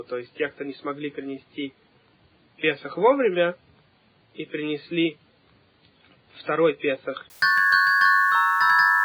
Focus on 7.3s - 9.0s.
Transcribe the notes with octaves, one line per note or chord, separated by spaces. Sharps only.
C#6 F#6 G6 A6
G#6
C#6 F#6 G6
G#6
C#6 F#6 G6 A6
A#5 C#6 E6 G6
B5 E6 G6 A6
G#6
G6 A6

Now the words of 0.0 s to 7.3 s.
то есть тех, кто не смогли принести Песах вовремя и принесли второй Песах